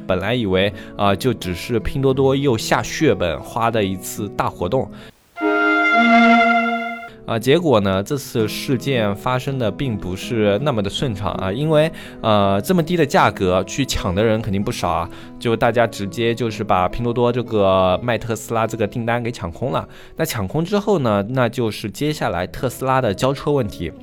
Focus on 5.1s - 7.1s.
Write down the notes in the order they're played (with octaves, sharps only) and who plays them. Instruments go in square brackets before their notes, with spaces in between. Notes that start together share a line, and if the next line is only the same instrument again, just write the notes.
[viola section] D#4 G#4 [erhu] F5
[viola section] A#3